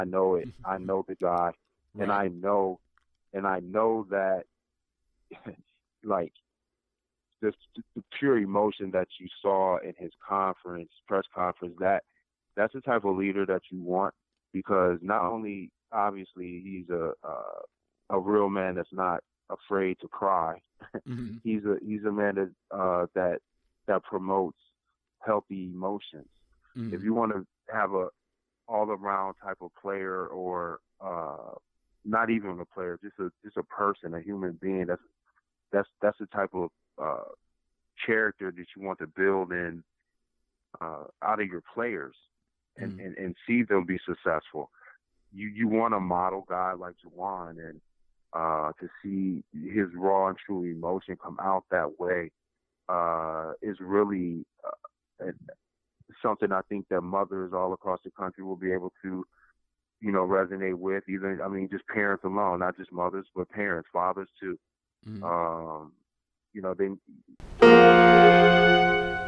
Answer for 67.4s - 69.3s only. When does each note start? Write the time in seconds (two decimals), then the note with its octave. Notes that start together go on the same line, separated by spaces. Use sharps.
67.62 F3 A#3 F4 G#4 F#5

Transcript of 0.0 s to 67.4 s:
know it. I know the guy, right. and I know, and I know that, like, the, the pure emotion that you saw in his conference, press conference, that that's the type of leader that you want because not only obviously he's a uh, a real man that's not afraid to cry. Mm-hmm. he's a he's a man that uh, that that promotes healthy emotions. Mm-hmm. If you want to have a all around type of player or uh, not even a player, just a just a person, a human being, that's that's that's the type of uh, character that you want to build in uh, out of your players and, mm. and, and see them be successful. You you want a model guy like Juwan and uh, to see his raw and true emotion come out that way uh, is really uh, something I think that mothers all across the country will be able to, you know, resonate with. Even I mean, just parents alone, not just mothers, but parents, fathers too. Mm-hmm. Um, you know, they